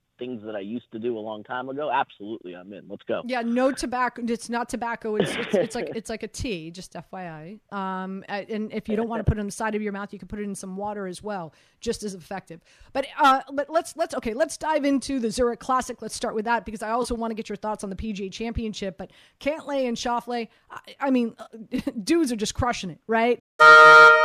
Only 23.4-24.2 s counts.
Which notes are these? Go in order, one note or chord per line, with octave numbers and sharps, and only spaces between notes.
A#4 D#5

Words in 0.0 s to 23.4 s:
things that I used to do a long time ago, absolutely, I'm in. Let's go. Yeah, no tobacco. It's not tobacco. It's it's, it's like it's like a tea. Just FYI. Um, and if you don't want to put it on the side of your mouth, you can put it in some water as well, just as effective. But uh, but let's let's okay, let's dive into the Zurich Classic. Let's start with that because I also want to get your thoughts on the PGA Championship. But Cantlay and Schauffele, I, I mean, dudes are just crushing it, right?